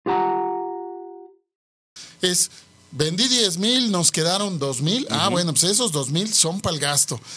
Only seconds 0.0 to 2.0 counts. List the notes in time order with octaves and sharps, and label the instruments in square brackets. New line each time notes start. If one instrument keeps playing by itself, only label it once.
[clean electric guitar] F4 G4 F#5 A#5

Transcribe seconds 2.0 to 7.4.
Es, vendí 10 mil, nos quedaron 2 mil. Ah, bueno, pues esos 2 mil son para el gasto.